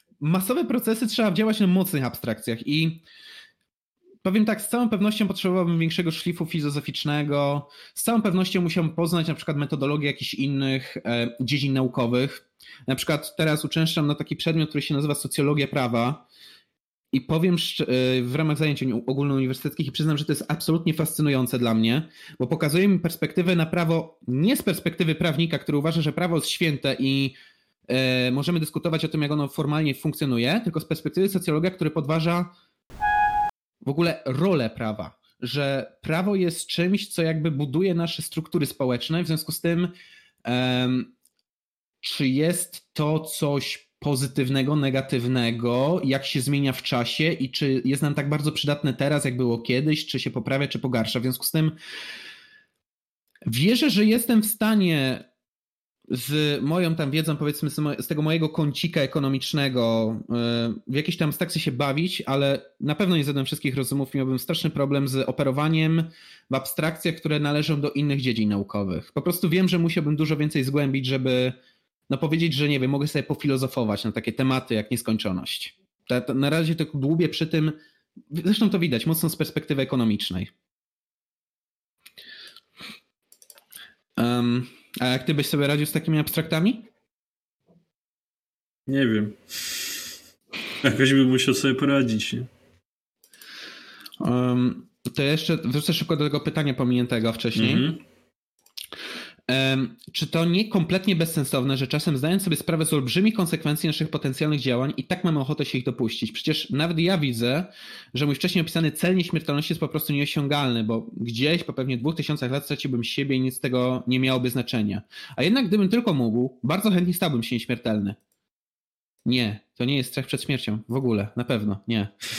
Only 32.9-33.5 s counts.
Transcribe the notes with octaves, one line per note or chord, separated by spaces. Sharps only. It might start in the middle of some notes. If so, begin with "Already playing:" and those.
F#5 G#5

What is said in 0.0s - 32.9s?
masowe procesy, trzeba działać na mocnych abstrakcjach. I powiem tak, z całą pewnością potrzebowałbym większego szlifu filozoficznego, z całą pewnością musiałbym poznać na przykład metodologię jakichś innych e, dziedzin naukowych. Na przykład teraz uczęszczam na taki przedmiot, który się nazywa socjologia prawa. I powiem e, w ramach zajęć ogólnouniwersyteckich i przyznam, że to jest absolutnie fascynujące dla mnie, bo pokazuje mi perspektywę na prawo nie z perspektywy prawnika, który uważa, że prawo jest święte i e, możemy dyskutować o tym, jak ono formalnie funkcjonuje, tylko z perspektywy socjologa, który podważa